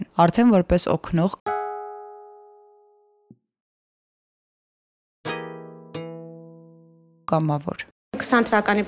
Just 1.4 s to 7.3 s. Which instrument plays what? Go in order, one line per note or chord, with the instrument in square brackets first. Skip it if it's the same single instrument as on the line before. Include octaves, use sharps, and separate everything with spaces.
[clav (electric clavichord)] G#4 E5 F#5
[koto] E3 A#3 E4 G4 G#4 D#5
E3